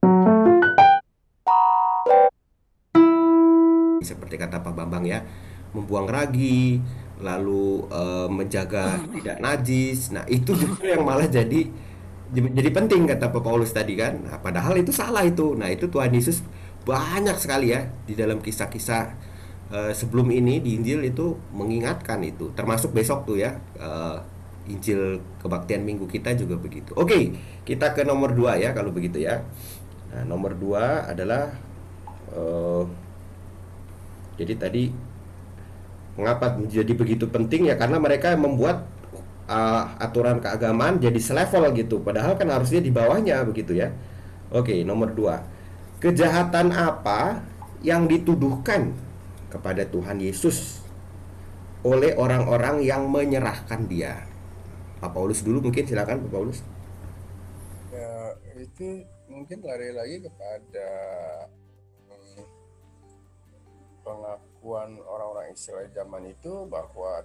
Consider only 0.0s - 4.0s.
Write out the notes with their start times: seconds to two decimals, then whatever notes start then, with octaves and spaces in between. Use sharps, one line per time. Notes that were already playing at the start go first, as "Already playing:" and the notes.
0.03 F#3
0.26 A3
0.46 F4
0.62 F#6
0.78 G5
1.47 F#5 A#5 B5 C#6 D#6
2.06 B4 C5 D5 G5
2.95 E4